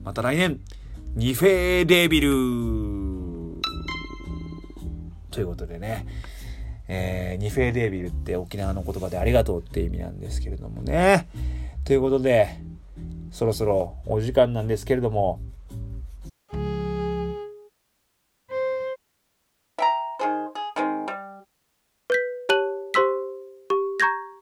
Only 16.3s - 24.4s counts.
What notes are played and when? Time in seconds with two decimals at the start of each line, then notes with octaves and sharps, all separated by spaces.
16.53 C#2 F3 G#4
18.51 C5
19.78 E5 G5 A#5
20.19 D#3 G#4 C5
20.55 G#4
20.76 D#3 G#3 C4
21.08 G3
22.10 B4 G6 B6
22.49 G4 C#5 A5 F#6 D#7 F#7
22.94 G4 C5 C6 E6 B6
23.70 G4 C#6
24.00 A#5 C#6 G6 G#6 A#6